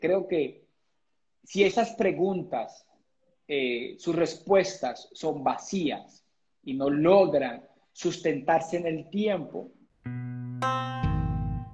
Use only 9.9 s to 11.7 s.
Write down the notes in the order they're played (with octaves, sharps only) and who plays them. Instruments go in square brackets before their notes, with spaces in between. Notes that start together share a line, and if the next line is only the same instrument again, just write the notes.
[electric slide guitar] B2
[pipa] C4
[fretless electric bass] G#1 F2 D#3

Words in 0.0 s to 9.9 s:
Creo que si esas preguntas, eh, sus respuestas son vacías y no logran sustentarse en el tiempo,